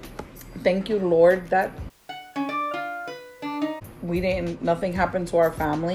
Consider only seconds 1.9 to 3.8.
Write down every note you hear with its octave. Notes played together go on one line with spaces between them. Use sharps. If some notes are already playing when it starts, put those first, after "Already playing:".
F#5
C#4
D5
F4
B4
D4
D#4